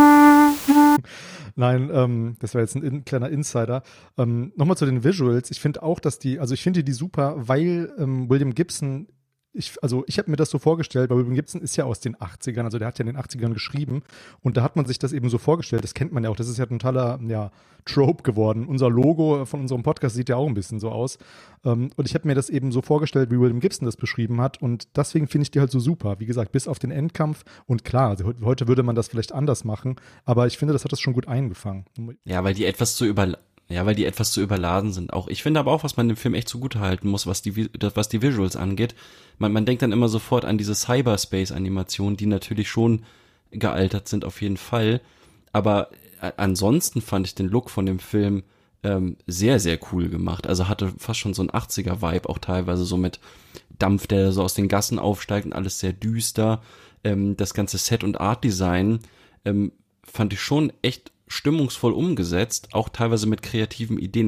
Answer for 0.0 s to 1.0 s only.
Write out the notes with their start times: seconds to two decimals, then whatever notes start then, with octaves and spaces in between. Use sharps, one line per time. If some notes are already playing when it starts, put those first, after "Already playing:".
Already playing: D4
0.68 C#4
0.74 D4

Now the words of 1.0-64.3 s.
Nein, ähm, das war jetzt ein in, kleiner Insider. Ähm, Nochmal zu den Visuals. Ich finde auch, dass die, also ich finde die super, weil ähm, William Gibson ich, also ich habe mir das so vorgestellt, weil William Gibson ist ja aus den 80ern, also der hat ja in den 80ern geschrieben und da hat man sich das eben so vorgestellt, das kennt man ja auch, das ist ja ein totaler ja, Trope geworden. Unser Logo von unserem Podcast sieht ja auch ein bisschen so aus ähm, und ich habe mir das eben so vorgestellt, wie William Gibson das beschrieben hat und deswegen finde ich die halt so super. Wie gesagt, bis auf den Endkampf und klar, also heute würde man das vielleicht anders machen, aber ich finde, das hat das schon gut eingefangen. Ja, weil die etwas zu über ja, weil die etwas zu überladen sind. Auch ich finde aber auch, was man dem Film echt zugute halten muss, was die was die Visuals angeht. Man, man denkt dann immer sofort an diese Cyberspace-Animationen, die natürlich schon gealtert sind auf jeden Fall. Aber äh, ansonsten fand ich den Look von dem Film ähm, sehr, sehr cool gemacht. Also hatte fast schon so ein 80er-Vibe, auch teilweise so mit Dampf, der so aus den Gassen aufsteigt und alles sehr düster. Ähm, das ganze Set- und Art-Design ähm, fand ich schon echt stimmungsvoll umgesetzt, auch teilweise mit kreativen Ideen.